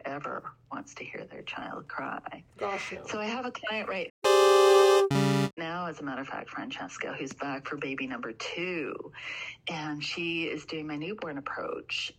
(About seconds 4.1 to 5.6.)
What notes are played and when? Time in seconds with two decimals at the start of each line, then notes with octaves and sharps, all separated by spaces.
4.24 G4 G#4 C5 D5
5.11 C#3 G3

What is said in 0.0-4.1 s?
ever wants to hear their child cry. gosh no So I have a client right